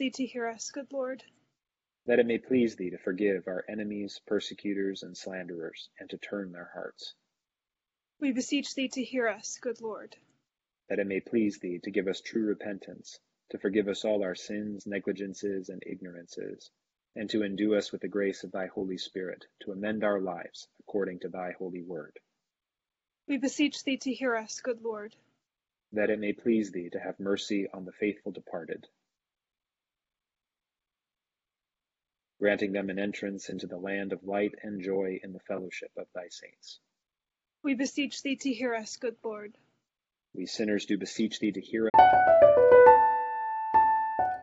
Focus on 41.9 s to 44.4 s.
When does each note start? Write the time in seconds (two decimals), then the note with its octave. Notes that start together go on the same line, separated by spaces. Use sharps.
41.94 A5
41.99 F#5
42.13 F#5
42.27 E5
42.42 D5
42.57 B4
42.72 B4
42.86 A5
43.74 A5
44.19 F#5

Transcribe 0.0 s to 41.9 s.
thee to hear us, good Lord. That it may please thee to forgive our enemies, persecutors, and slanderers, and to turn their hearts. We beseech thee to hear us, good Lord. That it may please thee to give us true repentance, to forgive us all our sins, negligences, and ignorances, and to endue us with the grace of thy Holy Spirit, to amend our lives according to thy holy word. We beseech thee to hear us, good Lord. That it may please thee to have mercy on the faithful departed, granting them an entrance into the land of light and joy in the fellowship of thy saints. We beseech thee to hear us, good Lord. We sinners do beseech thee to hear